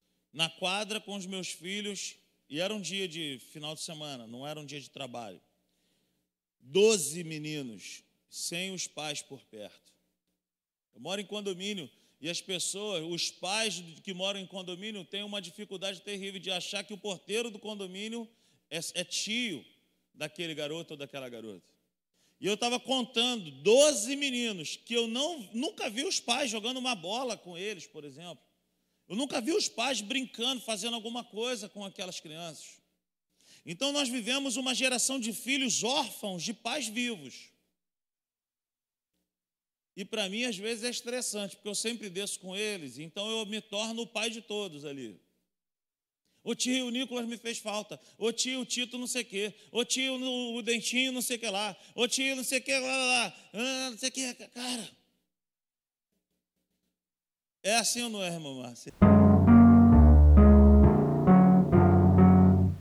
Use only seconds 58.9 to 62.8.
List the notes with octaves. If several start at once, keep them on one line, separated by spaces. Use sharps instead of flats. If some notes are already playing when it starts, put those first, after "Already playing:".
F#2 D3 G#3
A#3
D2 D3
G#3
F2 D3
F#3
F#2 D3 F3
F#3